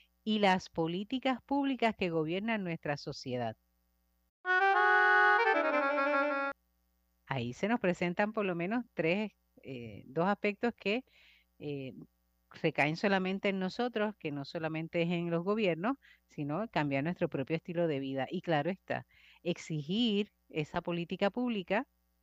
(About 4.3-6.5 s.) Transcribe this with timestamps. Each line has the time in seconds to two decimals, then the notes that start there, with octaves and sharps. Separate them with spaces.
4.47 F#4
4.60 G4
4.74 F#4 G#4
5.39 A#4
5.45 G4 A4
5.54 D4 E4
5.63 C#4 D#4
5.71 C4 D4
5.80 C#4
5.89 D4
5.97 C#4
6.05 D4
6.13 C#4
6.21 D4
6.29 C#4